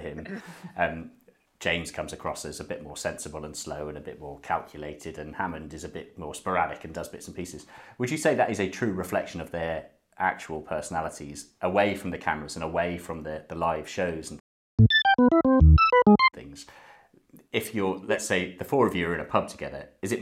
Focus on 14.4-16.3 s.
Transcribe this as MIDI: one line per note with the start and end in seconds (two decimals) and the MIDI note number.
14.79 14.86 45
14.90 15.01 93
15.05 15.14 79
15.18 15.28 59
15.32 15.40 64
15.45 15.59 60
15.60 15.76 39
15.78 15.90 88
15.93 16.02 71
16.07 16.15 56
16.19 16.28 84